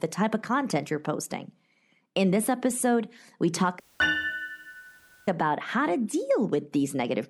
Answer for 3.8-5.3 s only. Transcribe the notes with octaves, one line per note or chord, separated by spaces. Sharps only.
F#6 A6 F7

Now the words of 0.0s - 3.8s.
the type of content you're posting. In this episode, we talk